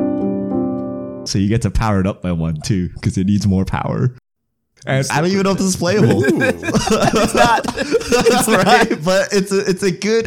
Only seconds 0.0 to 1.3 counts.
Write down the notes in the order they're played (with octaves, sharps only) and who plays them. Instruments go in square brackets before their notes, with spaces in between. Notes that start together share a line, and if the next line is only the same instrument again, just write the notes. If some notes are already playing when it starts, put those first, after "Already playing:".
Already playing: [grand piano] G3 C4 F4 [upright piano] D4 D5
[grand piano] G3
C4 F4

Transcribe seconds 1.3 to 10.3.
so you get to power it up by one too, because it needs more power. And I don't even know if this is playable. it's not. It's right, but it's a it's a good